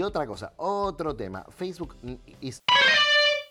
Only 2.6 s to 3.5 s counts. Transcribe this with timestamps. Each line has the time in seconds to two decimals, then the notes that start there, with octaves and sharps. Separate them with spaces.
2.69 B5
2.75 C#5
2.81 C5
2.88 D#5
2.94 D5